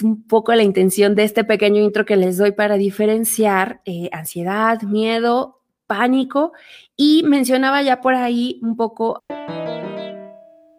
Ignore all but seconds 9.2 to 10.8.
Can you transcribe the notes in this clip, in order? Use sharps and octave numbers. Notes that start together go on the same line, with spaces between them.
D4 E4
E3 D#4
A#3 E4
G3 D#4
E4